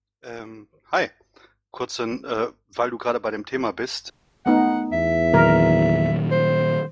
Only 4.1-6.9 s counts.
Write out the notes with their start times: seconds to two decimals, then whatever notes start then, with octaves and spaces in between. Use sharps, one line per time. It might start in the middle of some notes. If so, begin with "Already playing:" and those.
4.46 A3 B3 D#4 F#5
4.93 E2 E5
5.34 A#2 D#3 F#3 A#4
6.31 C5